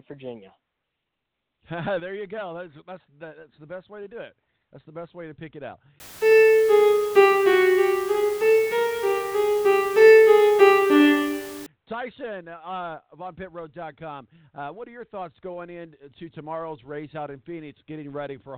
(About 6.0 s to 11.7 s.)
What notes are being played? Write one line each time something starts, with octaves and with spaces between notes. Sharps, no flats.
A4
G#4
G4
F#4
G4
G#4
A4
A#4
G4
G#4
G4
A4
G#4
G4
D4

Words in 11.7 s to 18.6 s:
Tyson uh, of OnPitRoad.com. Uh, what are your thoughts going into tomorrow's race out in Phoenix, getting ready for